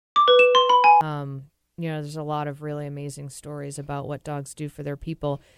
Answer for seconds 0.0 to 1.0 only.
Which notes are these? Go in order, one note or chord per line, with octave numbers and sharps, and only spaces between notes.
D6
B4
E7
C6
B5
G#5